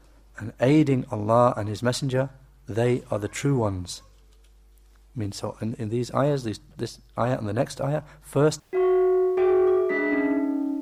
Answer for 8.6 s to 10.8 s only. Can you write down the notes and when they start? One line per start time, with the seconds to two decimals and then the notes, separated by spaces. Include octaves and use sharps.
8.73 F#4 F5 C#6
9.37 F#4 G#4 E5 G5 D6 D7
9.67 D6
9.89 A3 D4 G#4 E5 B6
10.11 C#4 D#4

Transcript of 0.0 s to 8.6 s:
and aiding Allah and His Messenger. They are the true ones. I mean, so in, in these ayahs, this, this ayah and the next ayah, first